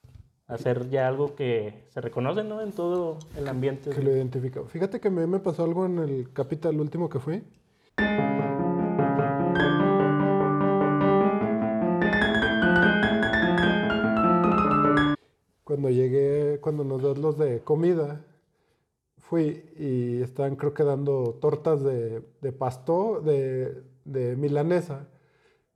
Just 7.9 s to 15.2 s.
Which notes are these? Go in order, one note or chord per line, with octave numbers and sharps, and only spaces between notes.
G#3 A6
C#3
C#3
F3
G#3
C#3
C#3
F3
G6
D3 G#6
G3
D3
G3
D3
G3
D3
G3
G#3
A2
A2
F3
G#3 A6
A6
A2 G#6
G#6
A2 G6
F3 F#6
F#6
G#3 G6
A2 G#6
A2 G#6
A6
F3 G#6
G#6
G#3 G6
A2
F6
A2
E6
F3
G#3 D#6
E6
D#6
D3
E6
D3
G#6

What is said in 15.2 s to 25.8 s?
Cuando llegué, cuando nos das los de comida, fui y estaban creo que dando tortas de, de pasto, de, de milanesa.